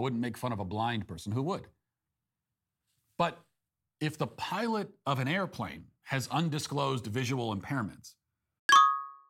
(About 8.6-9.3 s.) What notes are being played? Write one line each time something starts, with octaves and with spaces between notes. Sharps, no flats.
C#6 D#6 G#6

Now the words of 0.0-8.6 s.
I wouldn't make fun of a blind person. Who would? But if the pilot of an airplane has undisclosed visual impairments